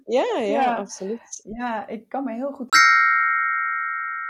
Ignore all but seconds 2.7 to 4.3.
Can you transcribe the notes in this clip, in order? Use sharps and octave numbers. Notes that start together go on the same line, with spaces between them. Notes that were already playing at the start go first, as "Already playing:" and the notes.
E6 F6 G6 A#6 C7 C#7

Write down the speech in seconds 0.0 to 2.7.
Ja, ja, ja, absoluut. Ja, ik kan me heel goed...